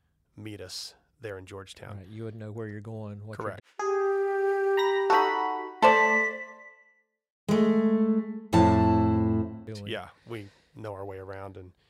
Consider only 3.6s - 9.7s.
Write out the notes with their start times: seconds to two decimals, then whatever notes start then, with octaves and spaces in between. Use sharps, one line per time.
3.79 G4 G#4
4.77 A#5 B5 A#6
5.10 D#4 F#4 A4 B5
5.82 A3 A4 C5 D5 B6
7.48 G#3 A3
8.53 F2 A2 E4 C5 A5